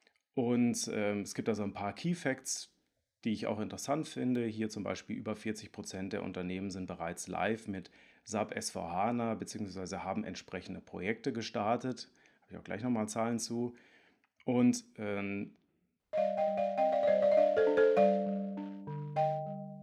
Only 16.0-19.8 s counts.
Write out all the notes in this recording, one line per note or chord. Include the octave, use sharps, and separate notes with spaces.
D#5
G3 D5 F5
D#5 G5
G3
D5 F5
C4 D#5 G5
D5 F5
D5
G3 C5 D#5
D5 F5
D#5
D4 D5 F5
A4 C5
D4
A4 C5
G3 D5 F5
G3
D4
D3
D3 D#5 G5
G3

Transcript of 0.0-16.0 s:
Und ähm, es gibt also ein paar Key Facts, die ich auch interessant finde. Hier zum Beispiel über 40 Prozent der Unternehmen sind bereits live mit SAP S4HANA bzw. haben entsprechende Projekte gestartet. Habe ich auch gleich nochmal Zahlen zu. Und ähm,